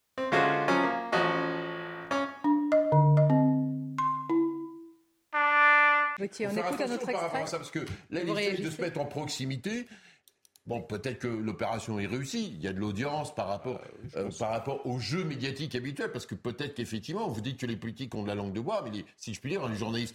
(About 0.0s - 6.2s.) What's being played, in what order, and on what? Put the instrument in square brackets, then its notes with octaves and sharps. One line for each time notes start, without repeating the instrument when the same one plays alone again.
[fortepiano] C4
D3 G#3 C#4 F4 F#4 C5
F3 F#3 C#4
A#3
A1 F3 C#4 F#4 D#5
C#4 C#5
[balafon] D4
D#5
D3
D#5
C4
C6
E4
[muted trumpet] D4